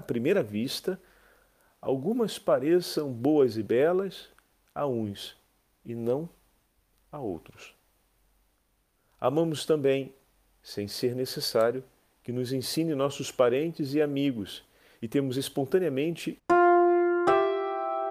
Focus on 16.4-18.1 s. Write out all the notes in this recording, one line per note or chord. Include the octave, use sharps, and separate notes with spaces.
F4
G4 E5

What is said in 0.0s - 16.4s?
primeira vista algumas pareçam boas e belas a uns e não a outros. Amamos também, sem ser necessário, que nos ensine nossos parentes e amigos, e temos espontaneamente